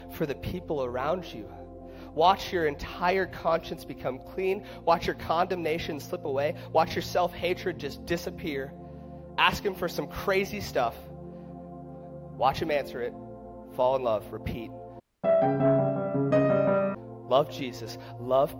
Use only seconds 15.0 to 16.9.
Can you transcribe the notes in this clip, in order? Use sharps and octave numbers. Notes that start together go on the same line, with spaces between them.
G3 E5
C#3 G5
C#3 E5
G3
G3
C#3
C#3 D#5
G3
G3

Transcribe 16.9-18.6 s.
Love Jesus. Love